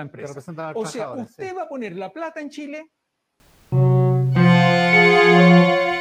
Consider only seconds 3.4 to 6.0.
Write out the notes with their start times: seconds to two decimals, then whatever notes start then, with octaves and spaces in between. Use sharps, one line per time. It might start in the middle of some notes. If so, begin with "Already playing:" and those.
3.72 C3 F#3
4.36 F3 F4 C5 F#5
4.93 G#4 C#7
5.36 C#5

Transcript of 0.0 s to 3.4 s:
la empresa. O sea, usted va a poner la plata en Chile